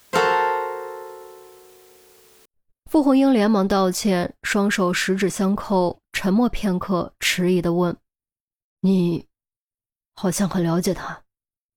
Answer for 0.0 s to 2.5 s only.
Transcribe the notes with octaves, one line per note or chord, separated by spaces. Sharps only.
F#4 A4 A#4 C5